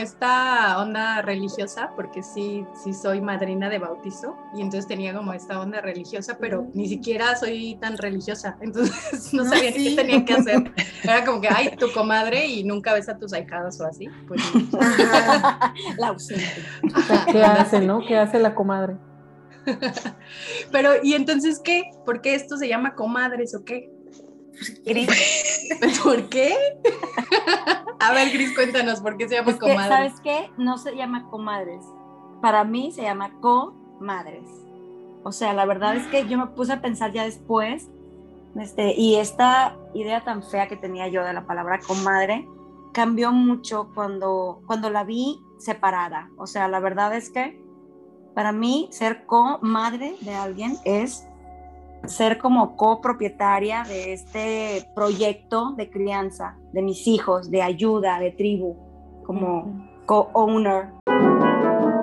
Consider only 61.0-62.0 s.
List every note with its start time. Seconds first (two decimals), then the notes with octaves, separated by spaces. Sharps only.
61.07 C4 G4 G#4 B4
61.19 E3 G#3 A#3 C#4 F#4
61.41 A#3 B3 D4 F4 B4 C#5
61.61 E4 A4
61.79 A3 A#3 D#4